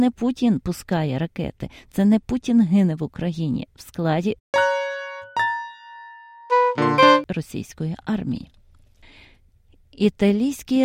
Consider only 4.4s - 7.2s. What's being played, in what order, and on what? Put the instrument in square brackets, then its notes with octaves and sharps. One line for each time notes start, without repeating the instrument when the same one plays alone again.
[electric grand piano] C#5 A#5 F#6
A#5 A6
[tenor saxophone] B4
[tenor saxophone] A#2 [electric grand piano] D3 C6
[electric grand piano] D4 D7 [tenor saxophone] C5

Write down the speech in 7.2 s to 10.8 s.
російської армії. Італійський